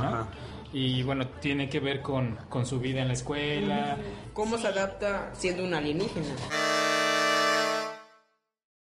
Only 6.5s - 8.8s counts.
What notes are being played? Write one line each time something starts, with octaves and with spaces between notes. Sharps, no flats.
D#3 A3 D5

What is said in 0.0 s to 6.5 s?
Ajá. Y bueno, tiene que ver con, con su vida en la escuela. ¿Cómo se adapta siendo un alienígena?